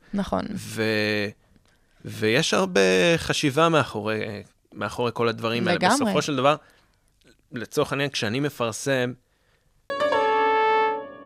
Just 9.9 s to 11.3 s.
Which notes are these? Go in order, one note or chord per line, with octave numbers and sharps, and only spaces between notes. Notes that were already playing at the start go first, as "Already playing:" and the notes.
Already playing: C#5
D5
A4 C#5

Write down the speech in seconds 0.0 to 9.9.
נכון. ו, ויש הרבה חשיבה מאחורי, מאחורי כל הדברים האלה. לגמרי. בסופו של דבר, לצורך העניין, כשאני מפרסם, אה,